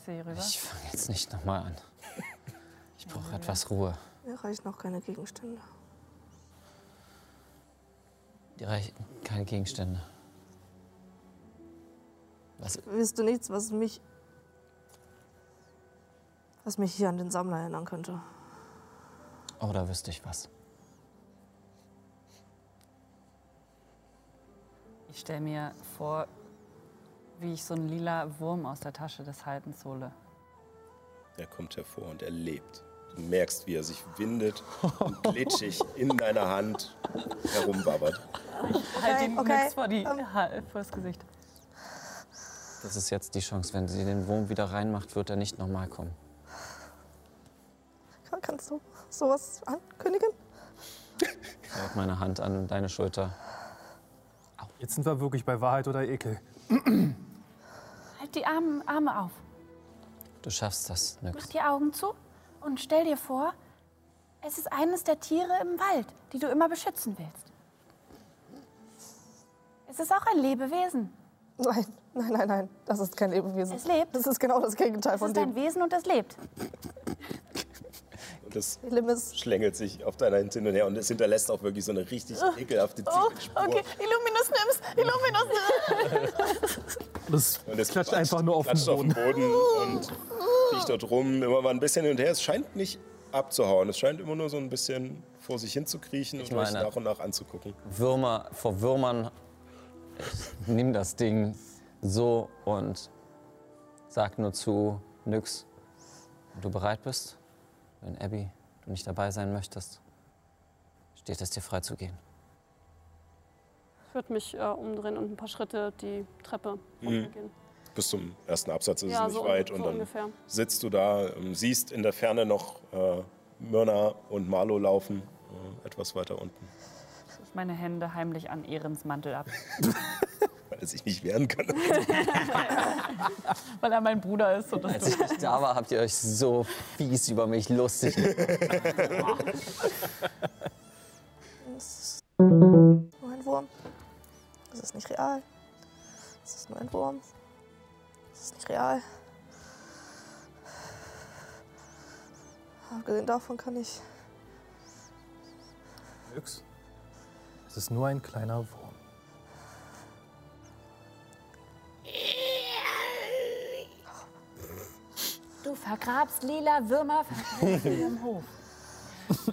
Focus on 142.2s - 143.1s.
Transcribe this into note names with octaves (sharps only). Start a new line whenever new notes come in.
F#3
E3
F#3
E3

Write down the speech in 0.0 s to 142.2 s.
sie rüber. Ich fange jetzt nicht nochmal an. Ich brauche etwas Ruhe. Mir reichen noch keine Gegenstände. Die reichen keine Gegenstände. Was, Wisst du nichts, was mich. was mich hier an den Sammler erinnern könnte? Oh, da wüsste ich was. Ich stelle mir vor, wie ich so einen lila Wurm aus der Tasche des Haltens hole. Er kommt hervor und er lebt. Du merkst, wie er sich windet und glitschig in deiner Hand herumwabbert. Halt ihn okay, nix vor, die, vor das Gesicht. Das ist jetzt die Chance. Wenn sie den Wurm wieder reinmacht, wird er nicht nochmal kommen. Kannst du sowas ankündigen? Ich halte meine Hand an deine Schulter. Jetzt sind wir wirklich bei Wahrheit oder Ekel. Halt die Arme, Arme auf. Du schaffst das, Mach Nyx. die Augen zu Und stell dir vor, es ist eines der Tiere im Wald, die du immer beschützen willst. Es ist auch ein Lebewesen. Nein, nein, nein, nein. Das ist kein Lebewesen. Es lebt. Das ist genau das Gegenteil Es von ist ein dem. Wesen und es lebt. Das Limis. schlängelt sich auf deiner Hand hin und her und es hinterlässt auch wirklich so eine richtig ekelhafte Oh, Spur. okay. Illuminus nimm's. Illuminus nimm's. Das Und es klatscht einfach nur auf den Boden. Boden und kriecht dort rum, immer mal ein bisschen hin und her. Es scheint nicht abzuhauen. Es scheint immer nur so ein bisschen vor sich hin zu kriechen und euch nach und nach anzugucken. Würmer, vor Würmern, ich nimm das Ding so und sag nur zu Nyx, wenn du bereit bist, wenn Abby du nicht dabei sein möchtest, steht es dir frei zu gehen. Ich würde mich äh, umdrehen und ein paar Schritte die Treppe runtergehen. Bis zum ersten Absatz ist Ja, es nicht so- weit so und dann ungefähr. sitzt du da, ähm, siehst in der Ferne noch äh, Myrna und Marlo laufen, äh, etwas weiter unten, Ich meine Hände heimlich an Ehrens Mantel ab. weil er sich nicht wehren kann. Weil er mein Bruder ist. Und das Als ich nicht da war, habt ihr euch so fies über mich lustig gemacht. Es